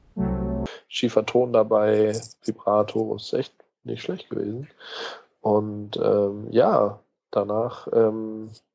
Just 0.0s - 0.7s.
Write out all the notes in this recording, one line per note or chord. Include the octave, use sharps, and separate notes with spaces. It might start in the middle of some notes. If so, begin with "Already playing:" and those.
C2 C3 F#3 A3